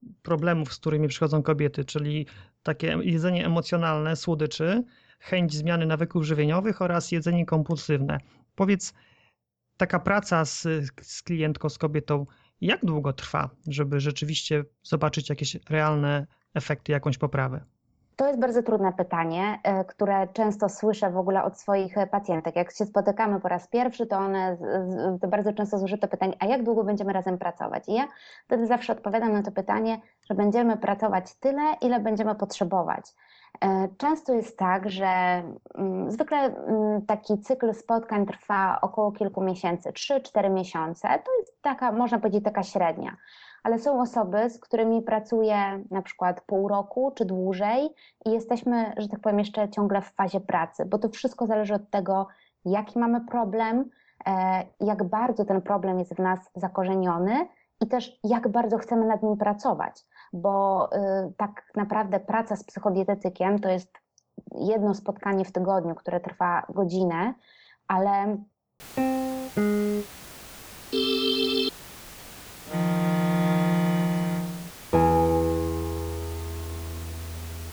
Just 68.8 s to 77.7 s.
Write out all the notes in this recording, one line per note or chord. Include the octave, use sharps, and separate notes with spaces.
C4
G#3
C4 G4 A4
D#3 F3
E2 G#5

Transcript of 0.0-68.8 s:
problemów, z którymi przychodzą kobiety, czyli takie jedzenie emocjonalne, słodyczy, chęć zmiany nawyków żywieniowych oraz jedzenie kompulsywne. Powiedz, taka praca z, z klientką, z kobietą, jak długo trwa, żeby rzeczywiście zobaczyć jakieś realne efekty, jakąś poprawę? To jest bardzo trudne pytanie, e, które często słyszę w ogóle od swoich pacjentek. Jak się spotykamy po raz pierwszy, to one to bardzo często słyszę to pytanie, a jak długo będziemy razem pracować? I ja wtedy zawsze odpowiadam na to pytanie, że będziemy pracować tyle, ile będziemy potrzebować. E, często jest tak, że mm, zwykle mm, taki cykl spotkań trwa około kilku miesięcy, 3-4 miesiące. To jest taka, można powiedzieć, taka średnia ale są osoby, z którymi pracuję na przykład pół roku czy dłużej i jesteśmy, że tak powiem, jeszcze ciągle w fazie pracy, bo to wszystko zależy od tego, jaki mamy problem, e, jak bardzo ten problem jest w nas zakorzeniony i też jak bardzo chcemy nad nim pracować, bo y, tak naprawdę praca z psychodietetykiem to jest jedno spotkanie w tygodniu, które trwa godzinę, ale